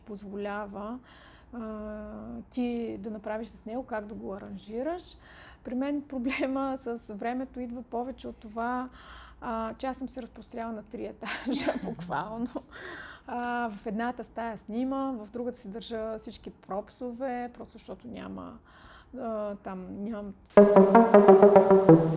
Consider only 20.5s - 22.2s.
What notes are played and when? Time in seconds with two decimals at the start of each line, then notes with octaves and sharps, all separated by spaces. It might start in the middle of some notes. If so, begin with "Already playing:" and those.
20.57 G#3
20.76 G3
20.95 A#3
21.14 G#3
21.28 G3
21.42 G#3
21.55 G3
21.70 G3
21.89 E3